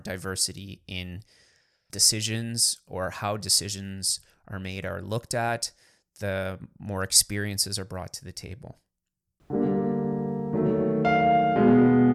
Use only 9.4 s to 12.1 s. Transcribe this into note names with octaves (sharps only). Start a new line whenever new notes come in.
D3 G3 A#3
D#3 F#3 A3
F5
B2 G#3 B3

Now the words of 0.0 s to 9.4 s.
diversity in decisions or how decisions are made are looked at, the more experiences are brought to the table.